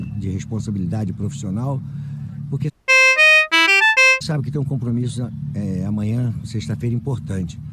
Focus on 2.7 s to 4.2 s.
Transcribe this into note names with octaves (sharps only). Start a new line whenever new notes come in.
C5
D#5
E4
G4
A5
C5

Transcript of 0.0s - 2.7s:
de responsabilidade profissional, porque